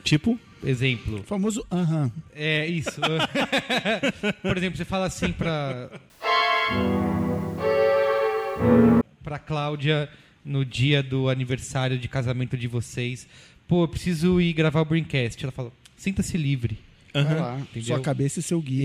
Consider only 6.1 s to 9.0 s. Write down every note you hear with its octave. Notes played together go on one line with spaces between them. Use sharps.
A4 E5 F5 C6 C#6 G#6
E2 G2 B2
G4 A4 C#5
E2 A#2 C#3 E3 A3 A#3